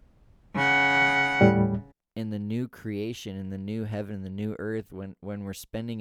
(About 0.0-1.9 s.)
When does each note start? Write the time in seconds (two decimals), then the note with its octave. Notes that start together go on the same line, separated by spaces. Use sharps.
0.55 C#3 F#5
1.41 D#2 A2 G3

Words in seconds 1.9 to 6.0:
in the new creation, in the new heaven, the new earth, when, when we're spending